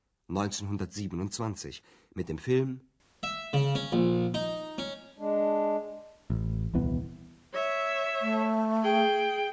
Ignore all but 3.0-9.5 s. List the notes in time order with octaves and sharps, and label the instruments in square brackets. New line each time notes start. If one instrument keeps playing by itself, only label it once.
[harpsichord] E5
C#3
C#4
A#1
D#4
C#4
[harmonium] G#3 D4
[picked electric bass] A1
D#1 C2 E3 B3
[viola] C#5 E5
[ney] A3
[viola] G#4 G5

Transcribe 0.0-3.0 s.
1927 mit dem Film